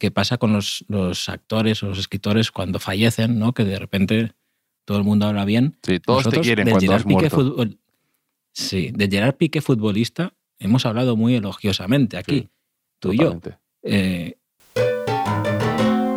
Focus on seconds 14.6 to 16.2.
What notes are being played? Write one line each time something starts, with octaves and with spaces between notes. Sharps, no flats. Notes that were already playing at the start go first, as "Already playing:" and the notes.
B4 C#5 D5
C#4 G4 A4
E2 G#2
G#2 D5
D#2 A3 G4
C4 F#4 C#5